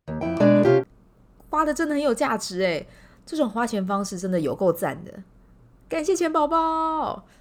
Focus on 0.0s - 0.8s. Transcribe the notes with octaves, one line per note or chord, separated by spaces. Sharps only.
D#2
F2 G#2 E4 G5
B2 G#3 D4 G#4 D5
C3 C#4 F4 G4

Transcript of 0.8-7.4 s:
花的真的很有价值诶。’这种花钱方式真的有够赞的，感谢钱宝宝。